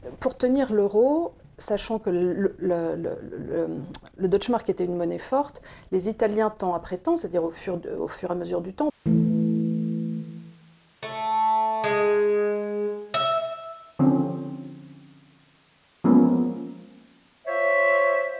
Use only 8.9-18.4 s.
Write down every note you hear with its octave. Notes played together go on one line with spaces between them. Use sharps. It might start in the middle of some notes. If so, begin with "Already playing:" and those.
E3 A3
A3
G#3
E5
D3 F3 C4 C#4
F3 G#3 A#3 B3 C#4
F4 C5 C#5 E5